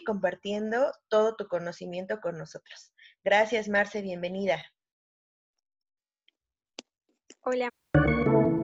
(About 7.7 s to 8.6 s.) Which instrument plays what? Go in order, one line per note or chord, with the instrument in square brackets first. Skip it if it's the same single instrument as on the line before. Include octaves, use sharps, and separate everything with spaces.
[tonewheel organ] D2 D3 D#3 C#5 D5 F#5
A#3 C#6
C#3 A3 B3 E4 A4
E3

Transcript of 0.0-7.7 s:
compartiendo todo tu conocimiento con nosotros. Gracias, Marce, bienvenida. Hola,